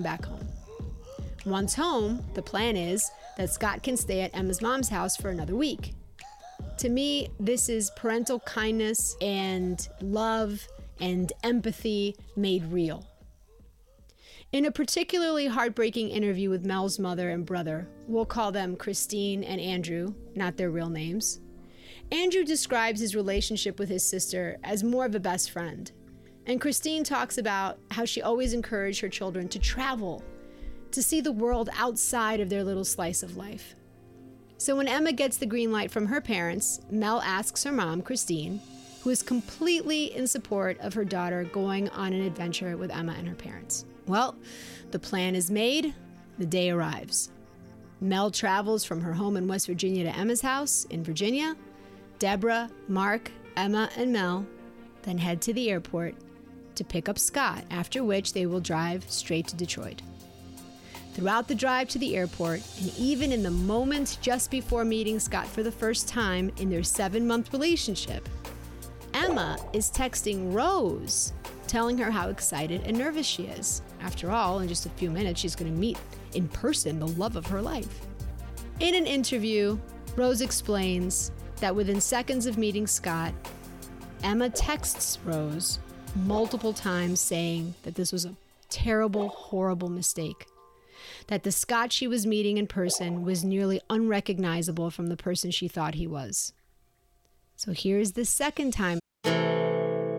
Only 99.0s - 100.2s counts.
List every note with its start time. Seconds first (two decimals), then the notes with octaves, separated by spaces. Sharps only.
99.24 C3 E3 A3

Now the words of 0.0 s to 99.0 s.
back home. Once home, the plan is that Scott can stay at Emma's mom's house for another week. To me, this is parental kindness and love and empathy made real. In a particularly heartbreaking interview with Mel's mother and brother, we'll call them Christine and Andrew, not their real names, Andrew describes his relationship with his sister as more of a best friend. And Christine talks about how she always encouraged her children to travel, to see the world outside of their little slice of life. So when Emma gets the green light from her parents, Mel asks her mom, Christine, who is completely in support of her daughter going on an adventure with Emma and her parents. Well, the plan is made, the day arrives. Mel travels from her home in West Virginia to Emma's house in Virginia. Deborah, Mark, Emma, and Mel then head to the airport to pick up Scott, after which they will drive straight to Detroit. Throughout the drive to the airport, and even in the moment just before meeting Scott for the first time in their seven month relationship, Emma is texting Rose, telling her how excited and nervous she is. After all, in just a few minutes, she's going to meet in person the love of her life. In an interview, Rose explains that within seconds of meeting Scott, Emma texts Rose multiple times saying that this was a terrible, horrible mistake that the Scott she was meeting in person was nearly unrecognizable from the person she thought he was. So here's the second time